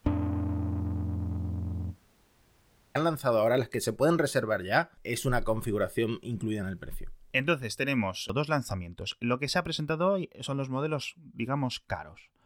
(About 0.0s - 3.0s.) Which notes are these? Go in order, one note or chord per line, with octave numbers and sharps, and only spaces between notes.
F2 A2 D4